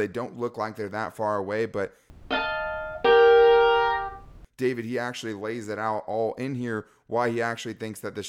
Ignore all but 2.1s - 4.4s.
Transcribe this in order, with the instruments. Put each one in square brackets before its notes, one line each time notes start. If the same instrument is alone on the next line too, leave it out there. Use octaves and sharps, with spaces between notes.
[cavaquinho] D#5 F5 A5
[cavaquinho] G4 [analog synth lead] A#4